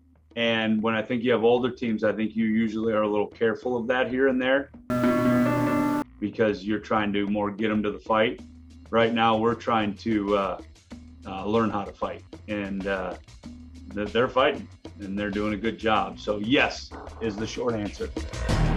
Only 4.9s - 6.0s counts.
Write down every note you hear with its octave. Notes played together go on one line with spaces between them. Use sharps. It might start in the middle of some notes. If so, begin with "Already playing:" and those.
Already playing: B2
B2
B2
D4
D4